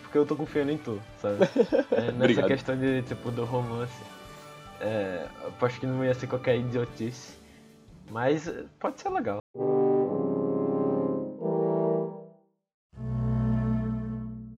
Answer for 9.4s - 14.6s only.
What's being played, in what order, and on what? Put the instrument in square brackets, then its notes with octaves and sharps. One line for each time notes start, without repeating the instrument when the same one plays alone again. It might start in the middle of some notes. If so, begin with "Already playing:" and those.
[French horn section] B2 D3 G4
G#2 C#3 F3 G3 C4
E3 G3 A3 A#4
[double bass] B1 A3